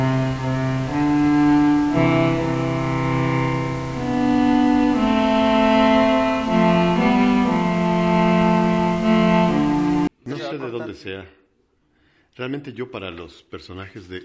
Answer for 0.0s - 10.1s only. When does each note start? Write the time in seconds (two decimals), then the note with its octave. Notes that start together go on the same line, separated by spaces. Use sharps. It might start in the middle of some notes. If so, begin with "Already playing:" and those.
Already playing: C3
0.41 C3
0.92 D3
1.92 C3 E3
2.43 C3 E3
3.95 B3 D4
4.97 A3 C4
6.48 F3 A3
6.99 G3 B3
7.50 F3 A3
9.02 F3 A3
9.52 D3 F3